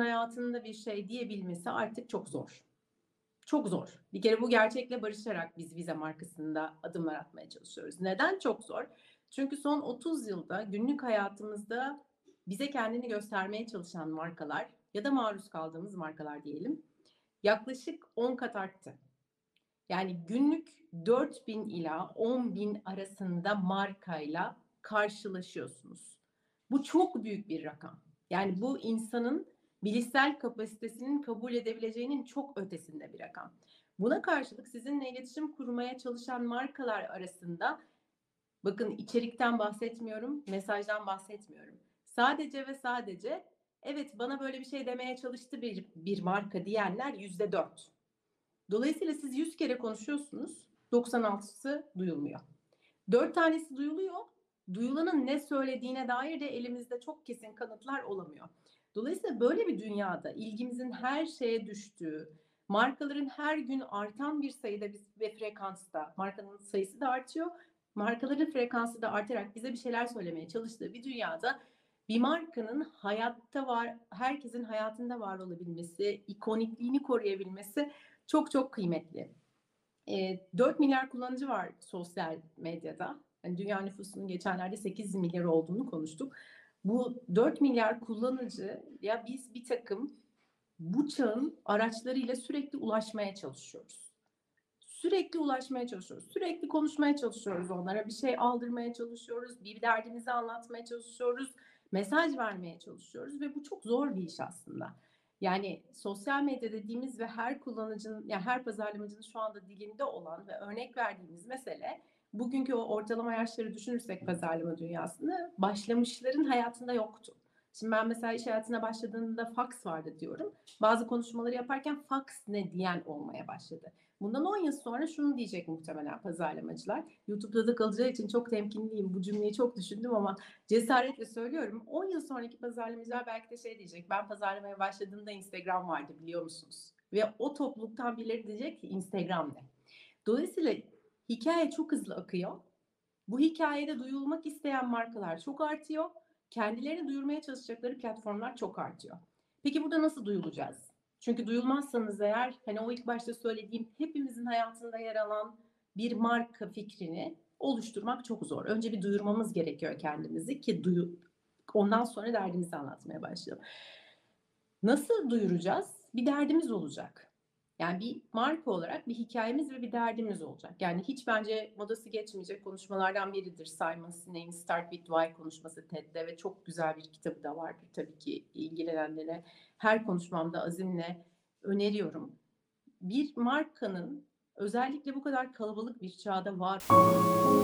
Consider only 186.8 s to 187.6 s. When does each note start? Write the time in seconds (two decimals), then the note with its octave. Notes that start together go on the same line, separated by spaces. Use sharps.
186.89 A#1 A2 F3 G#3 C#5 C#6
187.44 D#3 G#3 C4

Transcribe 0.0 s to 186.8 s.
hayatında bir şey diyebilmesi artık çok zor. Çok zor. Bir kere bu gerçekle barışarak biz Visa markasında adımlar atmaya çalışıyoruz. Neden çok zor? Çünkü son 30 yılda günlük hayatımızda bize kendini göstermeye çalışan markalar ya da maruz kaldığımız markalar diyelim yaklaşık 10 kat arttı. Yani günlük 4000 ila 10 bin arasında markayla karşılaşıyorsunuz. Bu çok büyük bir rakam. Yani bu insanın bilişsel kapasitesinin kabul edebileceğinin çok ötesinde bir rakam. Buna karşılık sizinle iletişim kurmaya çalışan markalar arasında bakın içerikten bahsetmiyorum, mesajdan bahsetmiyorum. Sadece ve sadece evet bana böyle bir şey demeye çalıştı bir, bir marka diyenler yüzde dört. Dolayısıyla siz 100 kere konuşuyorsunuz, 96'sı duyulmuyor. 4 tanesi duyuluyor, duyulanın ne söylediğine dair de elimizde çok kesin kanıtlar olamıyor. Dolayısıyla böyle bir dünyada ilgimizin her şeye düştüğü, markaların her gün artan bir sayıda ve frekansta, markanın sayısı da artıyor, markaların frekansı da artarak bize bir şeyler söylemeye çalıştığı bir dünyada bir markanın hayatta var, herkesin hayatında var olabilmesi, ikonikliğini koruyabilmesi çok çok kıymetli. E, 4 milyar kullanıcı var sosyal medyada. Yani dünya nüfusunun geçenlerde 8 milyar olduğunu konuştuk. Bu 4 milyar kullanıcı ya biz bir takım bu çağın araçlarıyla sürekli ulaşmaya çalışıyoruz. Sürekli ulaşmaya çalışıyoruz. Sürekli konuşmaya çalışıyoruz onlara. Bir şey aldırmaya çalışıyoruz. Bir derdimizi anlatmaya çalışıyoruz. Mesaj vermeye çalışıyoruz ve bu çok zor bir iş aslında. Yani sosyal medya dediğimiz ve her kullanıcının, yani her pazarlamacının şu anda dilinde olan ve örnek verdiğimiz mesele bugünkü o ortalama yaşları düşünürsek pazarlama dünyasında başlamışların hayatında yoktu. Şimdi ben mesela iş hayatına başladığında fax vardı diyorum. Bazı konuşmaları yaparken fax ne diyen olmaya başladı. Bundan 10 yıl sonra şunu diyecek muhtemelen pazarlamacılar. YouTube'da da kalacağı için çok temkinliyim. Bu cümleyi çok düşündüm ama cesaretle söylüyorum. 10 yıl sonraki pazarlamacılar belki de şey diyecek. Ben pazarlamaya başladığımda Instagram vardı biliyor musunuz? Ve o topluluktan birileri diyecek ki Instagram ne? Dolayısıyla hikaye çok hızlı akıyor. Bu hikayede duyulmak isteyen markalar çok artıyor kendilerini duyurmaya çalışacakları platformlar çok artıyor. Peki burada nasıl duyulacağız? Çünkü duyulmazsanız eğer hani o ilk başta söylediğim hepimizin hayatında yer alan bir marka fikrini oluşturmak çok zor. Önce bir duyurmamız gerekiyor kendimizi ki duyu ondan sonra derdimizi anlatmaya başlayalım. Nasıl duyuracağız? Bir derdimiz olacak. Yani bir marka olarak bir hikayemiz ve bir derdimiz olacak. Yani hiç bence modası geçmeyecek konuşmalardan biridir Simon Sinek'in Start With Why konuşması TED'de ve çok güzel bir kitabı da vardır tabii ki ilgilenenlere. Her konuşmamda azimle öneriyorum. Bir markanın özellikle bu kadar kalabalık bir çağda var